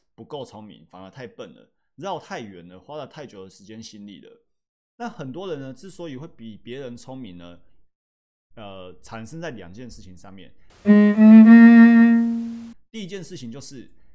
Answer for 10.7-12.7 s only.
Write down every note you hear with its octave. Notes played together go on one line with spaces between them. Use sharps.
G#3
A3
A#3